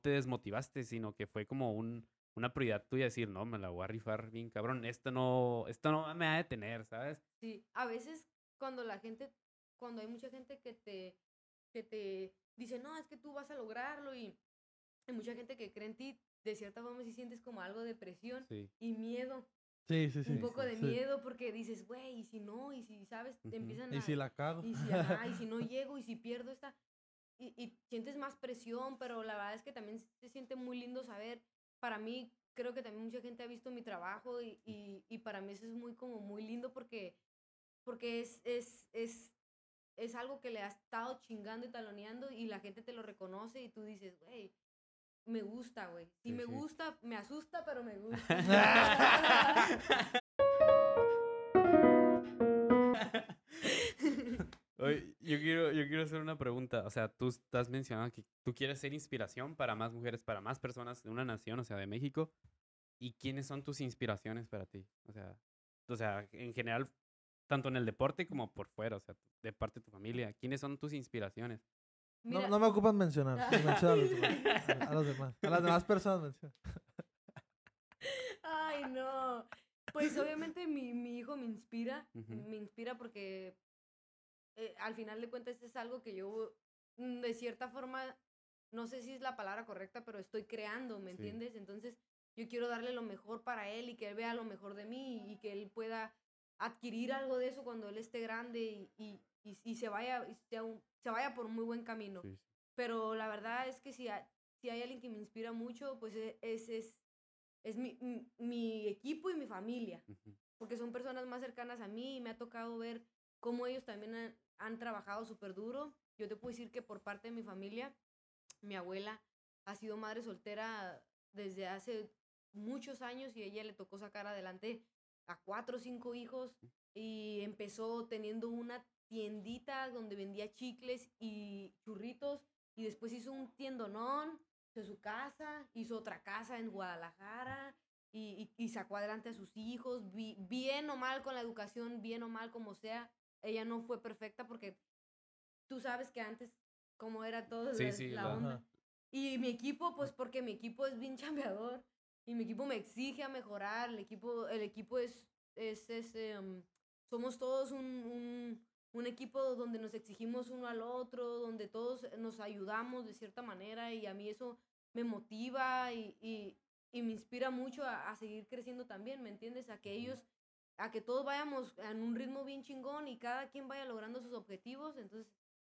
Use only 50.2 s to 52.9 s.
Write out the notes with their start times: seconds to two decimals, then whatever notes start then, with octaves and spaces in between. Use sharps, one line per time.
50.39 C#5
50.60 D#5
50.68 C#5
50.97 A#4
51.55 F#4
51.64 F4
51.73 D#4
51.83 B3
52.40 A#3
52.70 B3